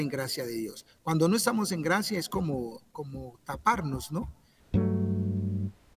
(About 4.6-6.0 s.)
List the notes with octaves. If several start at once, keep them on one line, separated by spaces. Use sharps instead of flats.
G2 F#3 A3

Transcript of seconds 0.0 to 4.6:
en gracia de Dios. Cuando no estamos en gracia es como, como taparnos, ¿no?